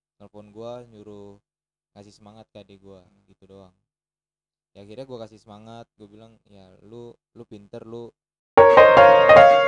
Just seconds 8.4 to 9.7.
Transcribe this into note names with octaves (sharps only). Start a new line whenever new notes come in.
A#4 C#5
C5 D#5
C#5 F5
D#5
C#5 F5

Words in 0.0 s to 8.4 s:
nelpon gua nyuruh ngasih semangat ke adik gua Hmm. gitu doang ya akhirnya gua kasih semangat gue bilang ya lu lu pinter lu